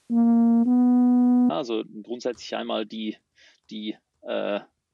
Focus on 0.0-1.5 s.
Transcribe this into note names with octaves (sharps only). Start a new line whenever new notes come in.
A#3
B3